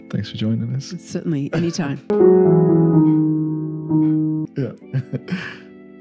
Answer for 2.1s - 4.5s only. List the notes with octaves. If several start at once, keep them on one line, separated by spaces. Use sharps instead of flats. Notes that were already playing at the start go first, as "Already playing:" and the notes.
Already playing: G#3 G#4
F#3 F#4
E3 E4
E3 E4
D#3 D#4
D#3 D#4